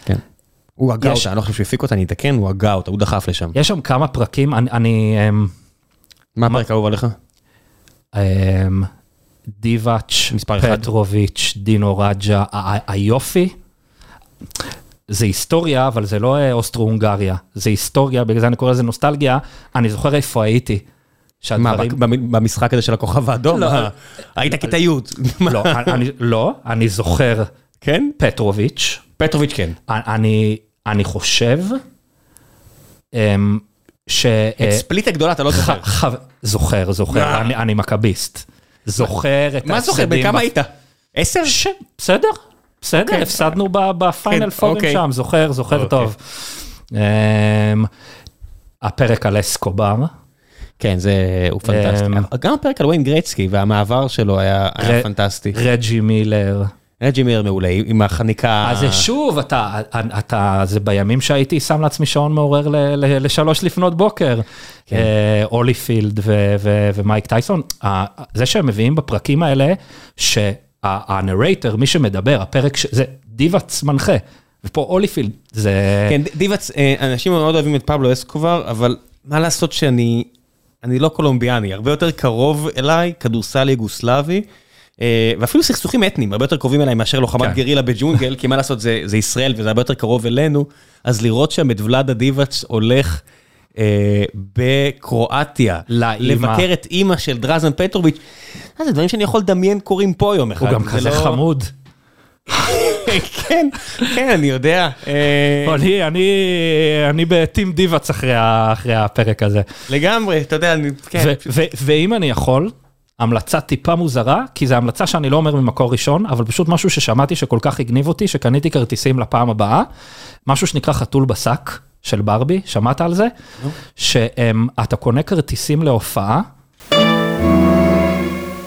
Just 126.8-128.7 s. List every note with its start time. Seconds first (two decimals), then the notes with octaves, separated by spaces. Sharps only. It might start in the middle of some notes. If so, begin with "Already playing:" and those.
126.92 E3 A3 D5
127.40 E2 F#3 E4 F4 C#5